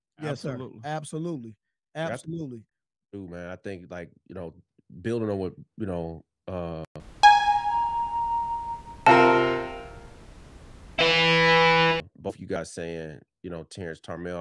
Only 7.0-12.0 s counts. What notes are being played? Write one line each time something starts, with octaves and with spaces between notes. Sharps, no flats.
G#5 A#5
C3 F4 A#4 A5
E4 B4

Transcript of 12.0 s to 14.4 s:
both you guys saying, you know, Terrence Tarmale.